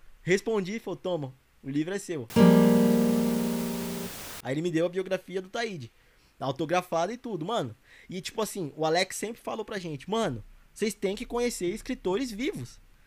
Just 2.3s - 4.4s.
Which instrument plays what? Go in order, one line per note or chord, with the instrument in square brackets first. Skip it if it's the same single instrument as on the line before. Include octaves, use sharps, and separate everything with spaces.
[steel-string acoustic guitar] F3 G3 G#3 A#3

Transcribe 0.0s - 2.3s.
respondi e falou, toma, o livro é seu.